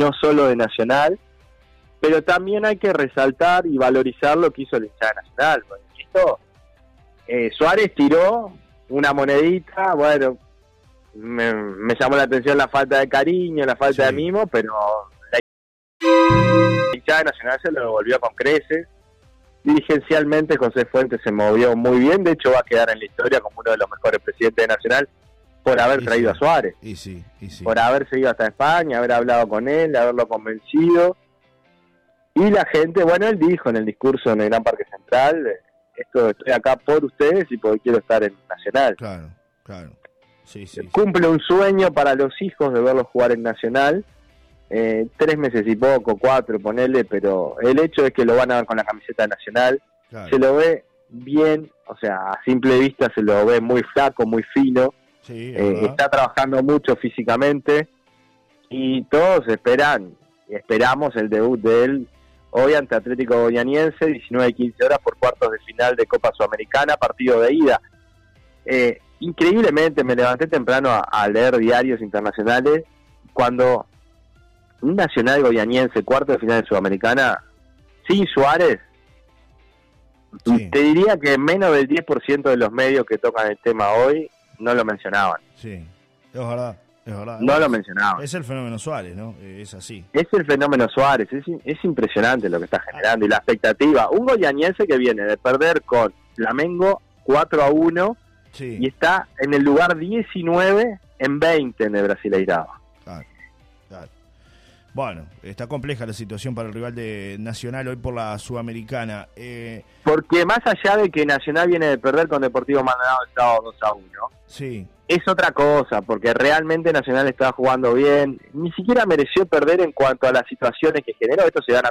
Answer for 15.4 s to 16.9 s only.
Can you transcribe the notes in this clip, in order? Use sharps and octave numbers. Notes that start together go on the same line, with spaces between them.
E4 C5 D#6 B6
A#2 D3 F#3